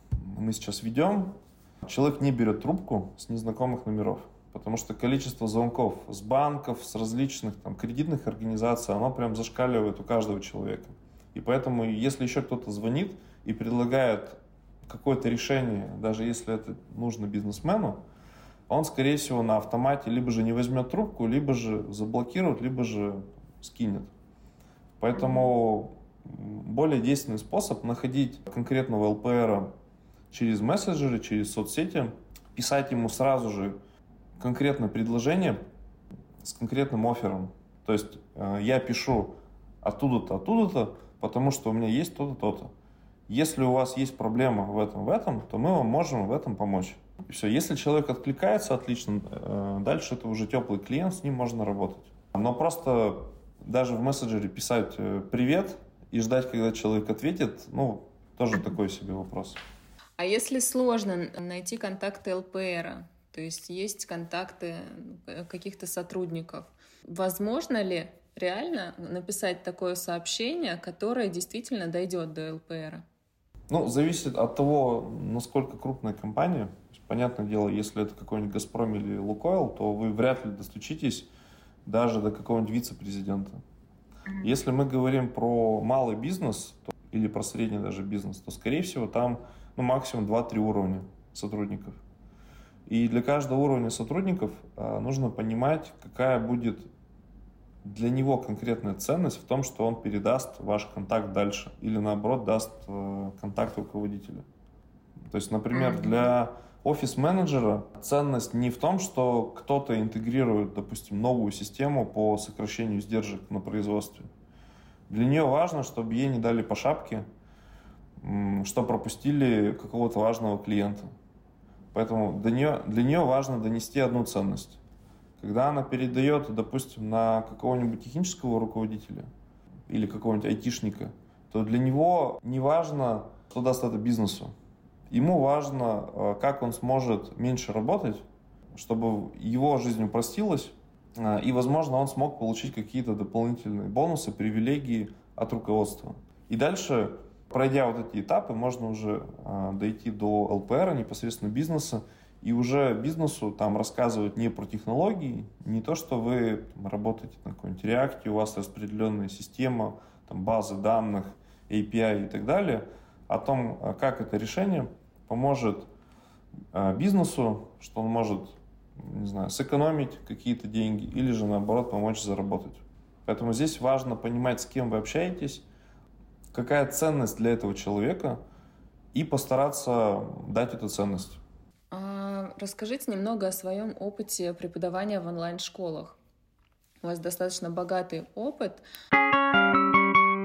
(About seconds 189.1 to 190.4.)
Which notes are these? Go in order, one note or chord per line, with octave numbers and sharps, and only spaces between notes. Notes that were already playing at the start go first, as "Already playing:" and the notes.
C#4 G#4
C#4 C#5
G3 F5
C#4 E6
G3 C#6
G3 C#6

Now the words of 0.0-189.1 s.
мы сейчас ведем, человек не берет трубку с незнакомых номеров. Потому что количество звонков с банков, с различных там, кредитных организаций, оно прям зашкаливает у каждого человека. И поэтому, если еще кто-то звонит и предлагает какое-то решение, даже если это нужно бизнесмену, он, скорее всего, на автомате либо же не возьмет трубку, либо же заблокирует, либо же скинет. Поэтому более действенный способ находить конкретного ЛПРа через мессенджеры, через соцсети, писать ему сразу же конкретное предложение с конкретным оффером. То есть э, я пишу оттуда-то, оттуда-то, потому что у меня есть то-то, то-то. Если у вас есть проблема в этом, в этом, то мы вам можем в этом помочь. И все. Если человек откликается, отлично. Э, дальше это уже теплый клиент, с ним можно работать. Но просто даже в мессенджере писать э, «привет» и ждать, когда человек ответит, ну, тоже такой себе вопрос. А если сложно найти контакты ЛПРа, то есть есть контакты каких-то сотрудников. Возможно ли реально написать такое сообщение, которое действительно дойдет до ЛПР? Ну, зависит от того, насколько крупная компания. Понятное дело, если это какой-нибудь «Газпром» или «Лукойл», то вы вряд ли достучитесь даже до какого-нибудь вице-президента. Если мы говорим про малый бизнес то, или про средний даже бизнес, то, скорее всего, там ну, максимум 2-3 уровня сотрудников– и для каждого уровня сотрудников а, нужно понимать, какая будет для него конкретная ценность в том, что он передаст ваш контакт дальше или наоборот даст э, контакт руководителя. То есть, например, для офис-менеджера ценность не в том, что кто-то интегрирует, допустим, новую систему по сокращению издержек на производстве. Для нее важно, чтобы ей не дали по шапке, что пропустили какого-то важного клиента. Поэтому для нее, для нее важно донести одну ценность. Когда она передает, допустим, на какого-нибудь технического руководителя или какого-нибудь айтишника, то для него не важно, что даст это бизнесу. Ему важно, э, как он сможет меньше работать, чтобы его жизнь упростилась, э, и, возможно, он смог получить какие-то дополнительные бонусы, привилегии от руководства. И дальше Пройдя вот эти этапы, можно уже э, дойти до ЛПР, непосредственно бизнеса, и уже бизнесу там рассказывать не про технологии, не то, что вы там, работаете на какой-нибудь реакте, у вас распределенная система, там, базы данных, API и так далее, о том, а как это решение поможет э, бизнесу, что он может, не знаю, сэкономить какие-то деньги или же наоборот помочь заработать. Поэтому здесь важно понимать, с кем вы общаетесь, какая ценность для этого человека, и постараться дать эту ценность. А, расскажите немного о своем опыте преподавания в онлайн-школах. У вас достаточно богатый опыт.